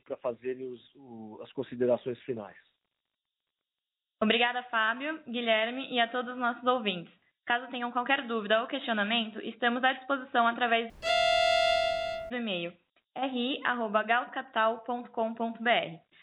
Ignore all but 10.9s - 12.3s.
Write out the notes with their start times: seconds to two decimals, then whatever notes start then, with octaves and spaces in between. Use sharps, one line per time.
11.03 E5 F5